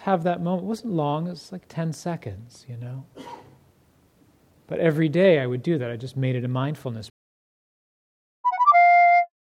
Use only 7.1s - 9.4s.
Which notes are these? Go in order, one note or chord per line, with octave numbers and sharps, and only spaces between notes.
B5
F#5
B5
D6
F5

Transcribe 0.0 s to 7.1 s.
have that moment. It wasn't long, it was like 10 seconds, you know. But every day I would do that. I just made it a mindfulness